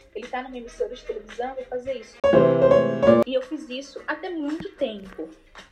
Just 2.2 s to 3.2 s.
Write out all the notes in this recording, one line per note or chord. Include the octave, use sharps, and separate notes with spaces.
C#5
C3 E3 C5
C5
C#5
C#5
A#2 D5